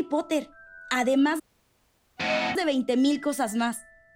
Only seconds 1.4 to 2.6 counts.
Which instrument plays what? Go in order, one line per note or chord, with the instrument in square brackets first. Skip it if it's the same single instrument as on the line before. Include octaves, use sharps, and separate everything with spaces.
[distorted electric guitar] F2 A2 [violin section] D#5 F#5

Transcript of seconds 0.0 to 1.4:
Potter, además